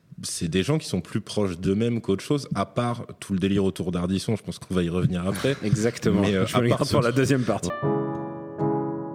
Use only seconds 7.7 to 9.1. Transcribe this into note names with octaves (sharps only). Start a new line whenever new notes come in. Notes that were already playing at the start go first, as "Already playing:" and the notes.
Already playing: D5
C#3 E3 G#3
C#3 E3 G#3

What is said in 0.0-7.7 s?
c'est des gens qui sont plus proches d'eux-mêmes qu'autre chose, à part tout le délire autour d'Ardisson. Je pense qu'on va y revenir après. Exactement. Mais, euh, je à part pour la deuxième partie.